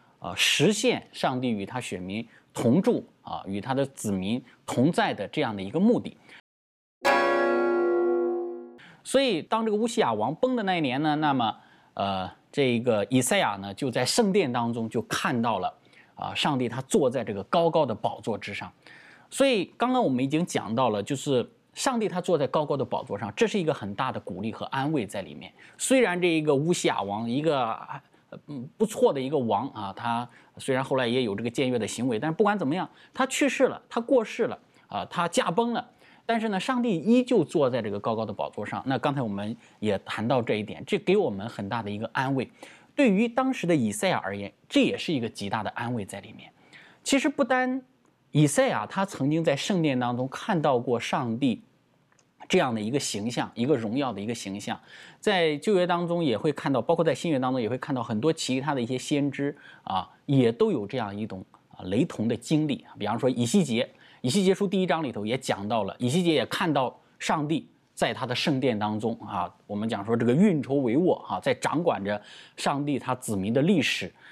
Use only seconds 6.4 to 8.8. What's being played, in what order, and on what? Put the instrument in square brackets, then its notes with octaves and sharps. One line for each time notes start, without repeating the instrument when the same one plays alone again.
[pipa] C#3 G3 C#4 [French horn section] B3 F4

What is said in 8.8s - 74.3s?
所以当这个乌西亚王崩的那一年呢，那么呃这个以赛亚呢就在圣殿当中就看到了啊上帝他坐在这个高高的宝座之上。所以刚刚我们已经讲到了，就是上帝他坐在高高的宝座上，这是一个很大的鼓励和安慰在里面。虽然这一个乌西亚王，一个嗯不错的一个王啊，他虽然后来也有这个僭越的行为，但是不管怎么样，他去世了，他过世了啊，他驾崩了。但是呢，上帝依旧坐在这个高高的宝座上。那刚才我们也谈到这一点，这给我们很大的一个安慰。对于当时的以赛亚而言，这也是一个极大的安慰在里面。其实不单。以赛亚他曾经在圣殿当中看到过上帝这样的一个形象，一个荣耀的一个形象，在旧约当中也会看到，包括在新约当中也会看到很多其他的一些先知啊，也都有这样一种啊雷同的经历。比方说以西结，以西结书第一章里头也讲到了，以西结也看到上帝在他的圣殿当中啊，我们讲说这个运筹帷幄啊，在掌管着上帝他子民的历史。